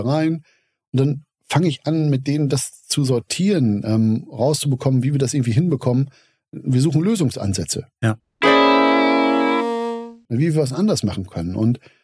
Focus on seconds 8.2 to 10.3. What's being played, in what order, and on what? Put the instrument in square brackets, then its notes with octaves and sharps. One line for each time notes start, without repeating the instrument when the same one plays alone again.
[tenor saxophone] A#3 [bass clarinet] C#4 [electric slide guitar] E4 [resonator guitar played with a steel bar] G#4 C5 D5